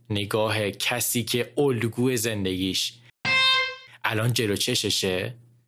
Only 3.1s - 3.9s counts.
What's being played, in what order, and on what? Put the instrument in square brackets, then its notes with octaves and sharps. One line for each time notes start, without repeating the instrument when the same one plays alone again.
[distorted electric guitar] C5